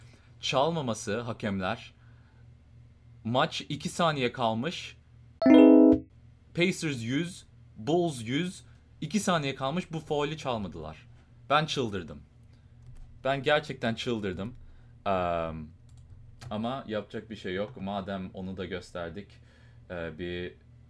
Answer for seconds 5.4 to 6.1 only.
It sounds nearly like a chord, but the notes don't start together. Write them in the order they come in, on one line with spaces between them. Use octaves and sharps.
E5 C4 D#4 B4 G#4